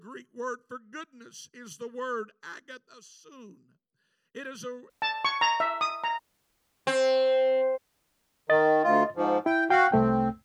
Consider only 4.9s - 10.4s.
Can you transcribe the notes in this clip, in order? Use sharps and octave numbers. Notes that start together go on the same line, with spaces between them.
A5
C#6
A#5
E5
D#6
A#5
C4
D#3 D#5 A6
D2 F4
G#2 F3
E4 G5
F#4 F5 G5 F#6
C2 A3 C4 G5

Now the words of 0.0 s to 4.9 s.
Greek word for goodness is the word agathosune. It is a,